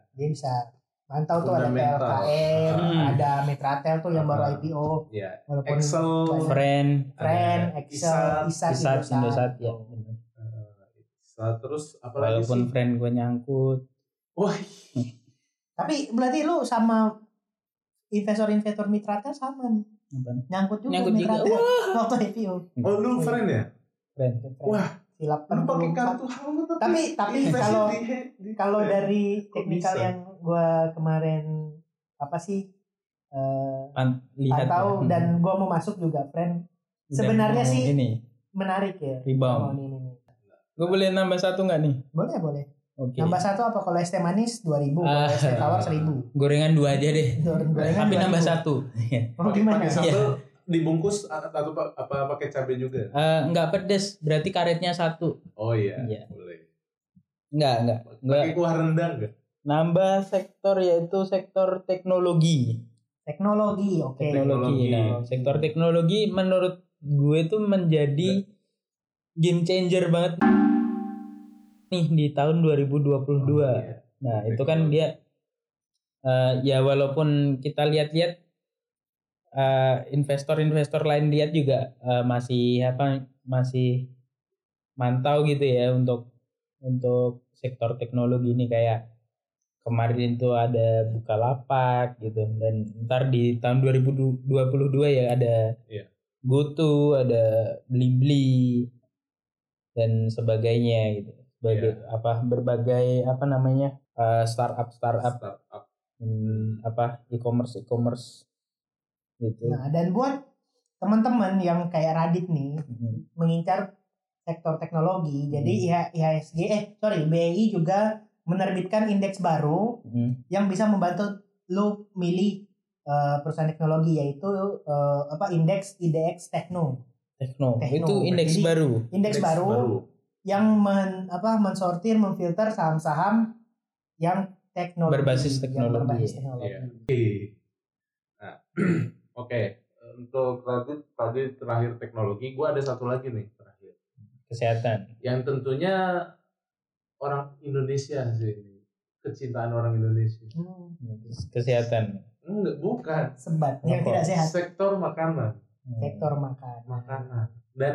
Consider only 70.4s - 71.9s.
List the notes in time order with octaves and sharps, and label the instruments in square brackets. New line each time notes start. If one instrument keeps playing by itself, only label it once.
[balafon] G#3 A#3 D4 F#4 G5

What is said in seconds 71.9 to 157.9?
nih di tahun 2022. Oh, iya. Nah, itu kan dia eh, ya walaupun kita lihat-lihat eh, investor-investor lain lihat juga eh, masih apa masih mantau gitu ya untuk untuk sektor teknologi ini kayak kemarin itu ada Bukalapak gitu dan ntar di tahun 2022 ya ada Iya. GoTo, ada Blibli dan sebagainya gitu. Sebagai apa berbagai apa namanya eh, startup startup Startup. hmm, apa e-commerce e-commerce gitu. Nah, dan buat teman-teman yang kayak Radit nih Hmm. mengincar sektor teknologi, jadi Hmm. IH- IHSG eh sorry BI juga menerbitkan indeks baru Hmm. yang bisa membantu lu milih eh, perusahaan teknologi yaitu eh, apa indeks IDX Tekno. Tekno. Tekno. Itu indeks Jadi, baru. Indeks, baru, yang men, apa mensortir memfilter saham-saham yang teknologi Berbasis yang teknologi. berbasis teknologi. Iya. Oke. Nah, oke. Untuk tadi tadi terakhir teknologi, gua ada satu lagi nih terakhir. Kesehatan. Yang tentunya orang Indonesia sih. Kecintaan orang Indonesia. Hmm, Kesehatan. Enggak, bukan. sebat yang tidak sehat Sektor makanan. Hmm. sektor makanan. Makanan. Dan